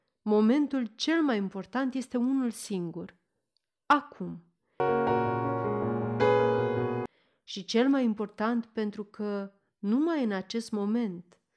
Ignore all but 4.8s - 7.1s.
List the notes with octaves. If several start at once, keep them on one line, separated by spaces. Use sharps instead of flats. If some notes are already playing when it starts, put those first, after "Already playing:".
Already playing: C#3 C#4 F#4 A#4
A#3
A#2 F#4 A#4
A#2
C#4
G#3
A#2
A#2
C#4 G#4 B4
A#3
B2
B2